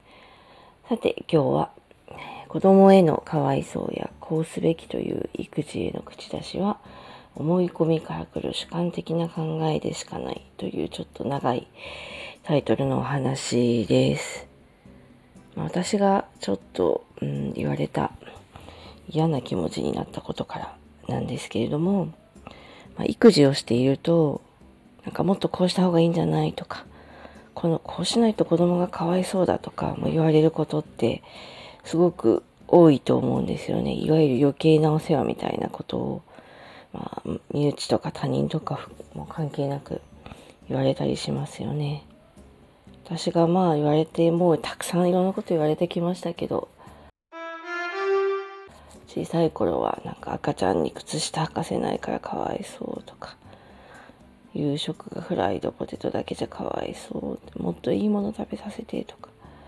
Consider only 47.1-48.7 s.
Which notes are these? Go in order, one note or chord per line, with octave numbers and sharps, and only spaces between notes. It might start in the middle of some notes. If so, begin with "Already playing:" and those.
E4
F4
G4